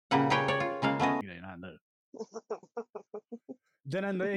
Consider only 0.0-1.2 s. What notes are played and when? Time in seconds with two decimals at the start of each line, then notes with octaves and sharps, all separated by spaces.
0.11 A#2 C#3 G3 A#3 B4 F#5
0.30 G4 G#4 A#4 B4 C#5 G5
0.48 C#5 D5
0.60 F4
0.82 C#3 G#3 A#3 F5
1.00 A3 B3 C#4 D#5